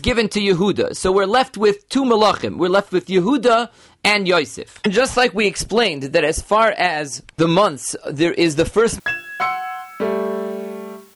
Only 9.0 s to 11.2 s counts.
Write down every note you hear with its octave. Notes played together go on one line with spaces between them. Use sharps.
G#6 E7
F#5 C6 E6 C#7
G3 A3